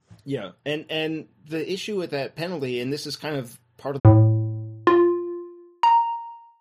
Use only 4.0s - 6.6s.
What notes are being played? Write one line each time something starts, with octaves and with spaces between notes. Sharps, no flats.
A2
F4
A#5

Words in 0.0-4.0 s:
yeah, and and the issue with that penalty, and this is kind of part of